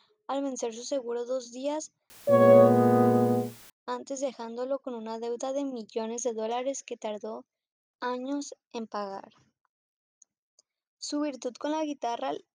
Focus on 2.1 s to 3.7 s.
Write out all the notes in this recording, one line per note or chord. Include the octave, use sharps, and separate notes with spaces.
A#2 G#3 B3 C#5